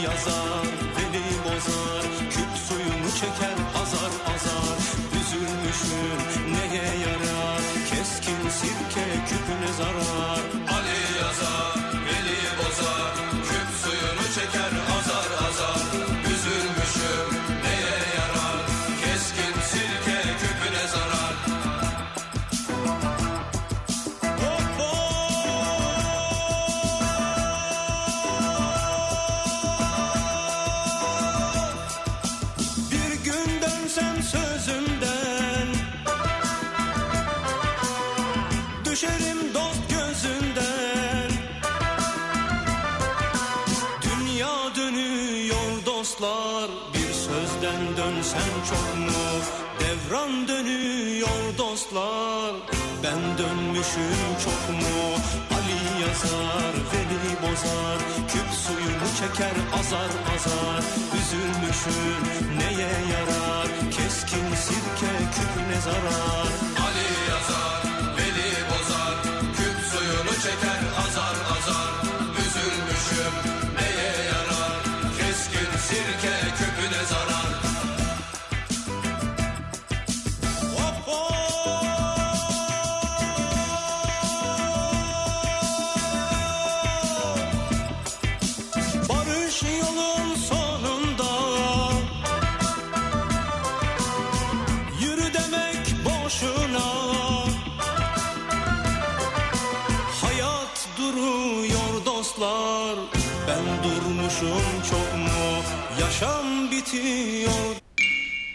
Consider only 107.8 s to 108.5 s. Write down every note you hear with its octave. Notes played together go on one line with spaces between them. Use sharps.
C#7 D7 F7